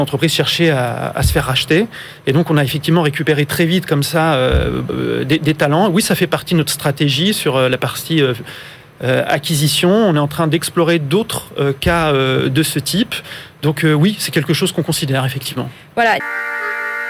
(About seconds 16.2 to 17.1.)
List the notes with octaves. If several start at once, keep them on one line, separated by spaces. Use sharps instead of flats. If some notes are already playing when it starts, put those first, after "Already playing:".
Already playing: A#3 D4
G4
G#4